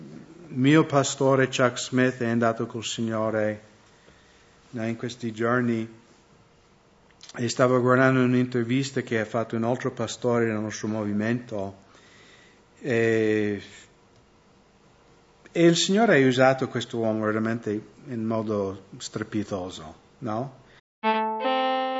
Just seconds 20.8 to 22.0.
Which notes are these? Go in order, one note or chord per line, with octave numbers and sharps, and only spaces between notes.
A3
C4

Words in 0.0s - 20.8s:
mio pastore Chuck Smith è andato col Signore in questi giorni e stavo guardando un'intervista che ha fatto un altro pastore del nostro movimento e, e il Signore ha usato questo uomo veramente in modo strepitoso, no?